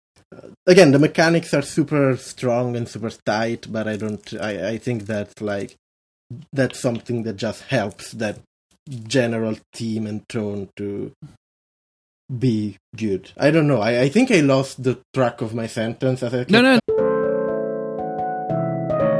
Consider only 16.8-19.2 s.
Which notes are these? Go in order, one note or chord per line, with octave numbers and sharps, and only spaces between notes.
A4
D#3 F#3 A3 C#4 C5
C#5
F#3 C#4 E4 E5
E3 A3 C#4 E4 F#5
F#5
C3 E3 G#3 D#4 E5
D#5
D#3 A3 D#4 C#5